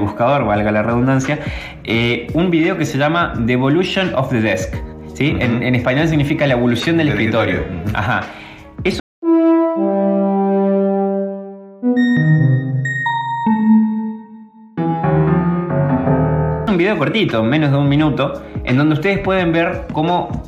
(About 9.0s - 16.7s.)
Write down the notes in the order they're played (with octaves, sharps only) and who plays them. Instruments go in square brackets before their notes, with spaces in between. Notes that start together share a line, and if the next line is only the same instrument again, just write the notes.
[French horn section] E4
G3
[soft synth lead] B3
A#6
D#3
C3
[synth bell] A#6
A#5
A3
[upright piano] E3
D#2
F3
G1
F2
D#1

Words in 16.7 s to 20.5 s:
un video cortito, menos de un minuto, en donde ustedes pueden ver cómo